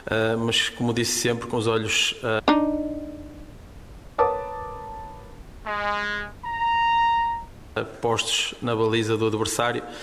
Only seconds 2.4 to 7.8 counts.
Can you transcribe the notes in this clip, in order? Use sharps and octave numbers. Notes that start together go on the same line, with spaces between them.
D4 D#4
A#4 B4 C#5 A5 D6 D#6
G#3
A#5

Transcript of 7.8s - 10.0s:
postos na baliza do adversário,